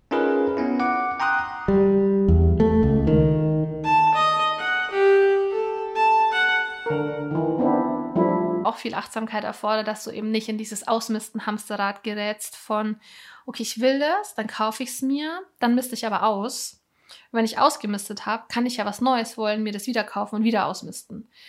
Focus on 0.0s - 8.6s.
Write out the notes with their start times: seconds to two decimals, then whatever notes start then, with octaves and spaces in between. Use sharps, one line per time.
0.11 C#4 D#4 F4 G#4 A#4 B4
0.57 B3 C#4 E4
0.80 F#5 D6
1.20 G5 A#5 C6 D#6 F#6
1.68 G3
2.28 E2
2.60 A3
2.83 C#2
3.07 D#3
3.84 A5
4.14 D#5
4.59 F#5
4.90 G4
5.51 A4
5.95 A5
6.32 F#5
6.86 D3 A#4
7.31 D#3 E3
7.58 B3 C4 D4 E4
8.16 F3 G3 A3 D4 E4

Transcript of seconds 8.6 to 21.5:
auch viel Achtsamkeit erfordert, dass du eben nicht in dieses Ausmisten-Hamsterrad gerätst von, okay, ich will das, dann kaufe ich es mir, dann misste ich aber aus. wenn ich ausgemistet habe, kann ich ja was Neues wollen, mir das wieder kaufen und wieder ausmisten.